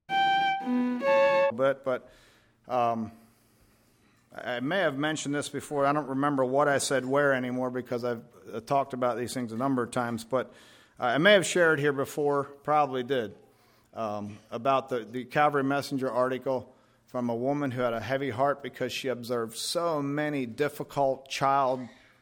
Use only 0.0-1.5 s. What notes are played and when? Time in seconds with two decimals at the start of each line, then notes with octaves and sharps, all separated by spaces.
0.11 G5
0.63 B3
1.03 C#5 A5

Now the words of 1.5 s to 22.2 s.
bit, but um, I may have mentioned this before. I don't remember what I said where anymore because I've uh, talked about these things a number of times, but I may have shared here before, probably did, um, about the, the Calvary Messenger article from a woman who had a heavy heart because she observed so many difficult child